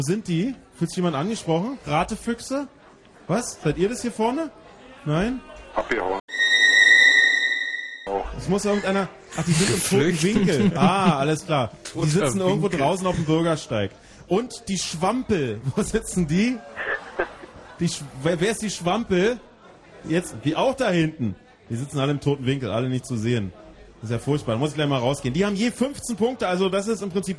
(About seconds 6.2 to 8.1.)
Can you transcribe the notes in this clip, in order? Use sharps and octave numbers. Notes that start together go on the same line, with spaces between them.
A#6 B6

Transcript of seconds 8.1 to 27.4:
auch. Es muss irgendeiner. Ach, die sind im toten. Winkel. Ah, alles klar. Die sitzen irgendwo draußen auf dem Bürgersteig. Und die Schwampel. Wo sitzen die? die Sch wer, wer ist die Schwampel? Jetzt, die auch da hinten. Die sitzen alle im toten Winkel, alle nicht zu sehen. Das ist ja furchtbar. Da muss ich gleich mal rausgehen. Die haben je 15 Punkte, also das ist im Prinzip